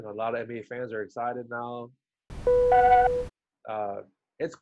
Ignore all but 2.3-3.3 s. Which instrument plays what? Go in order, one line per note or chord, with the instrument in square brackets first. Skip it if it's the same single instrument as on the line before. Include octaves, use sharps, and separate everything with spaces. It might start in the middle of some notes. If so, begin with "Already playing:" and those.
[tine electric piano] B4
[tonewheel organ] F#5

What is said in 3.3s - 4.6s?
uh it's